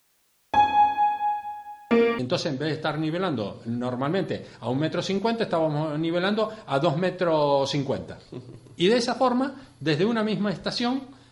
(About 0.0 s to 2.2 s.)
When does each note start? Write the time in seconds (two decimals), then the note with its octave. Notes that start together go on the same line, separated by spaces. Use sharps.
0.54 G#5
1.91 A#3